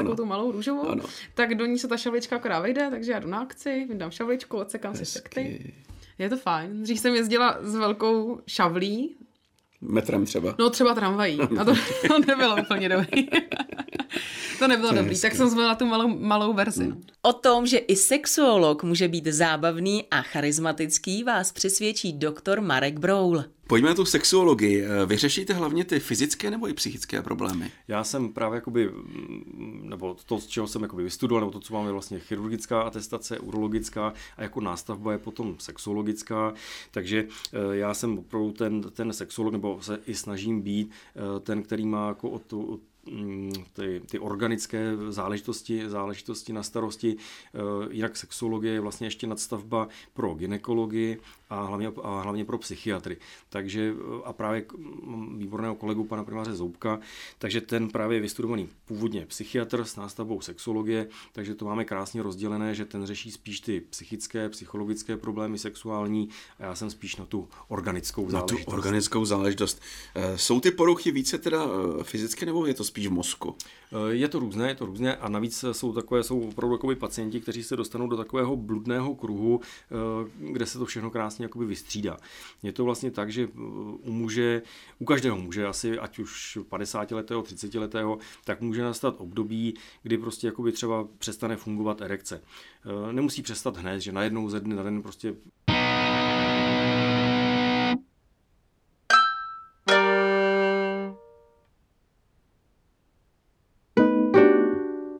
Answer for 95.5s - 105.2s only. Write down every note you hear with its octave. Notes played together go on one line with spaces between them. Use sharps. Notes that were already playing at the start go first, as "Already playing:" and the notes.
B3 D#4
E6 G6
G3 A#4 D5
A3 B3 D#4 B4
D4 F#4 G4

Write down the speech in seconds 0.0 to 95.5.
takovou ano. tou malou růžovou, Ano. tak do ní se ta šavlička akorát vejde, takže já jdu na akci, vydám šavličku, odsekám si sekty. Je to fajn. Dřív jsem jezdila s velkou šavlí, Metrem třeba. no třeba tramvají. A to, to nebylo úplně dobrý. To nebylo To dobrý, hezké. tak jsem zvolila tu malou, malou verzi. no. O tom, že i sexuolog může být zábavný a charismatický, vás přesvědčí doktor Marek Broul. Pojďme na tu sexuologii. Vy řešíte hlavně ty fyzické nebo i psychické problémy? Já jsem právě jakoby, mm, nebo to, z čeho jsem jakoby vystudoval, nebo to, co máme vlastně chirurgická atestace, urologická a jako nástavba je potom sexologická, takže eh, já jsem opravdu ten, ten sexolog, nebo se i snažím být eh, ten, který má jako o tu, o ty, ty organické záležitosti, záležitosti na starosti. Eh, Jinak sexologie je vlastně ještě nadstavba pro ginekologii a hlavně, a hlavně pro psychiatry. Takže eh, a právě mám výborného kolegu pana primáře Zoubka, takže ten právě je vystudovaný původně psychiatr s nástavbou sexologie, takže to máme krásně rozdělené, že ten řeší spíš ty psychické, psychologické problémy sexuální a já jsem spíš na tu organickou Na tu záležitost. organickou záležitost. Eh, Jsou ty poruchy více teda fyzické nebo je to spíš v mozku? Eh, Je to různé, je to různé a navíc jsou takové, jsou opravdu jakoby pacienti, kteří se dostanou do takového bludného kruhu, eh, kde se to všechno krásně jakoby vystřídá. Je to vlastně tak, že eh, u muže, u každého muže, asi ať už 50 letého, 30 letého, tak může nastat období, kdy prostě jakoby třeba přestane fungovat erekce. Nemusí přestat hned, že najednou ze dne na den prostě